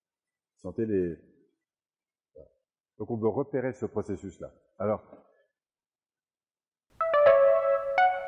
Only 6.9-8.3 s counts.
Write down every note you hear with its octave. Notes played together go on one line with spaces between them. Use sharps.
E5
D5
C#5 E5
F#5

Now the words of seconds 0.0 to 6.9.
Sentez les... Donc on veut repérer ce processus-là. Alors,